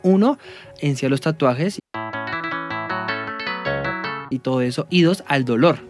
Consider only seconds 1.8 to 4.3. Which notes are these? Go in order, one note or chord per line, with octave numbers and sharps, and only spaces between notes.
A2 E4
A2 C#4
F#4
E3 E4
E4
E3 C#4
A2 E4
A2 F#3 F#4
A3 C#4 A4
A3
A4
F#3 B3 B4
C#2 C#4 C#5
F#3 E4
C#3 A3 A4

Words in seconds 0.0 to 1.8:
Uno, en sí a los tatuajes